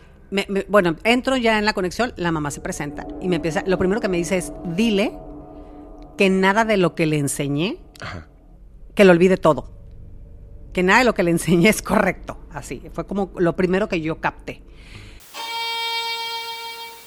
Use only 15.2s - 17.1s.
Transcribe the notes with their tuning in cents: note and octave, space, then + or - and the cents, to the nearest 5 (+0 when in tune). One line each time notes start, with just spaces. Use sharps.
A#4 -20